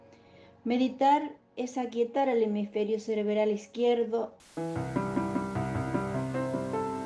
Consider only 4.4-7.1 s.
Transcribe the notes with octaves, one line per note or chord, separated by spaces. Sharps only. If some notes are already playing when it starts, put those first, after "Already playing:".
E3
C2
G3
G3
G3
C2
C2
G3
C3
C4
G3
A4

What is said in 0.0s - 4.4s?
Meditar es aquietar el hemisferio cerebral izquierdo,